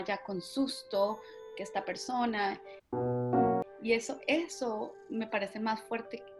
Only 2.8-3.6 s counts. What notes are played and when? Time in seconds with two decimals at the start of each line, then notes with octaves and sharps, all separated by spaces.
2.92 B2
3.33 F#3 A#3 C#4 F#4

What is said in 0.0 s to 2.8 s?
ya con susto que esta persona